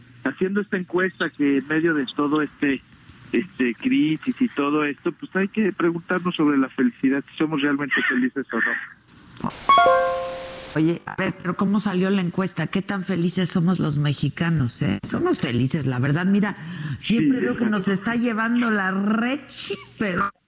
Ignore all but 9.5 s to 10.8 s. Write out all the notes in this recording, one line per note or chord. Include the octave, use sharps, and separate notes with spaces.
C#6
F5
C5